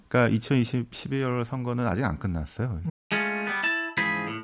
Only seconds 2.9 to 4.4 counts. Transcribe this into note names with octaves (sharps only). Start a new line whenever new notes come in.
G#3 A3 C#4 F4
G3 B3
E4 A5
C#2 G#2 E3 F3 G#4 B5
A2